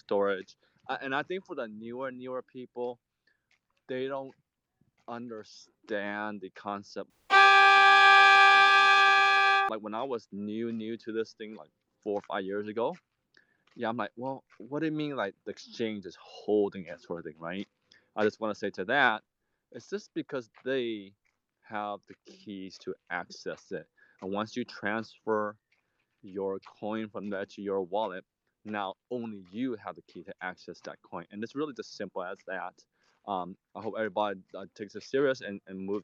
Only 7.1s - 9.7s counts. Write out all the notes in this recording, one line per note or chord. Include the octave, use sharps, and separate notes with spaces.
G4 G#5